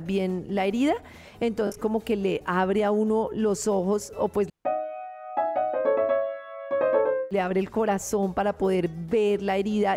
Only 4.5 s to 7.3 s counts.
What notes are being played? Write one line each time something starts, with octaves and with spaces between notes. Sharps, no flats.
D#5 F#5
E5 G#5
D#5 F#5
C5 D#5
A4 C#5
C#5 E5
C#5 E5
C#5
C5 D#5
A4 C#5
C5